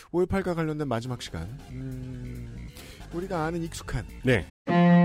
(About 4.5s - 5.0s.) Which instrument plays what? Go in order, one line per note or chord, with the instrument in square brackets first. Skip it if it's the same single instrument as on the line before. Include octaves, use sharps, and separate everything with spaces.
[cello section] F3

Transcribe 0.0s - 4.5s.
5.18과 관련된 마지막 시간. 음, 우리가 아는 익숙한 네.